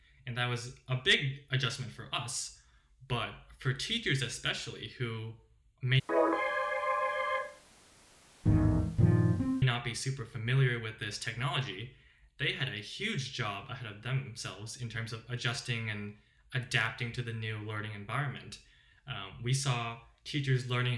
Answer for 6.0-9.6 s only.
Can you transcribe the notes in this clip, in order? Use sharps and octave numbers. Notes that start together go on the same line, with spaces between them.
E4 G#4 B4 C#5 D#5
C5 D5 G#5 C6
A1 E2 G#2 D#3
G2 A#2 D#3 F3
C4